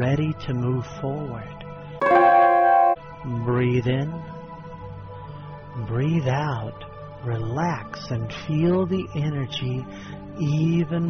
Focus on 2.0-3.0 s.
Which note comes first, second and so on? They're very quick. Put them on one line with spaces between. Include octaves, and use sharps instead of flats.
C#5 C5 F4 G5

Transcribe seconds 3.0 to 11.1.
Breathe in, breathe out, relax and feel the energy even